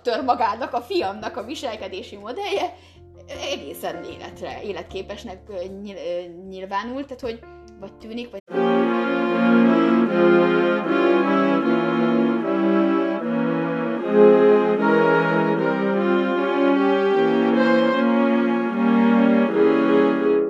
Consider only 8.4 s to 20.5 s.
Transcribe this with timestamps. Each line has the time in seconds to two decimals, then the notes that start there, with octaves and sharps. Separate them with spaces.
8.51 F3 A#3 C#4 G4
8.90 F4
9.30 F3 A#3 C#4
9.69 E4
10.08 F3 G#3 C4 F4
10.87 E3 G3 C#4 F4
11.26 E4
11.66 E3 A#3 C#4 F4
12.44 G3 C#4 E4
13.23 E3 A#3 C#4
14.01 F3 G#3 C4 G#4
14.81 E3 G#3 C#4 A#4
15.59 G3 C4 A#4
15.98 F4
16.38 G3 C#4
16.77 G4
17.16 E3 A#3 C#4
17.56 C5
17.95 F3 A#3 C#4
18.74 G3 A#3 C#4
19.53 E3 G3 A#3 C#4 G#4
19.92 G#4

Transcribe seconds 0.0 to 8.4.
tör magának a fiamnak a viselkedési modellje, egészen életre, életképesnek nyilvánul, tehát hogy vagy tűnik, vagy